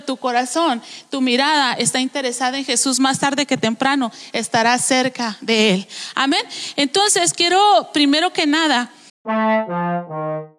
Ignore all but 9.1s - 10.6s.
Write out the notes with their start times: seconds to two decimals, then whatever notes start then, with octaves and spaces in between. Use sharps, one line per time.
9.27 A3
9.68 F3
10.08 D#3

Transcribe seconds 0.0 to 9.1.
tu corazón, tu mirada está interesada en Jesús más tarde que temprano, estará cerca de Él. Amén. Entonces quiero primero que nada